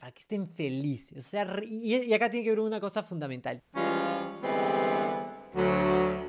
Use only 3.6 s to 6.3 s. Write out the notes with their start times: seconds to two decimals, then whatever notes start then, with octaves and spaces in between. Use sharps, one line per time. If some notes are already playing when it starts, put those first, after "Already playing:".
3.76 E3 F3 G3 G#3 C#4 F4
4.43 D3 E3 G3 G#3 B3 C4
5.56 D2 F#3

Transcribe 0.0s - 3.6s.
para que estén felices. O sea, y acá tiene que ver una cosa fundamental.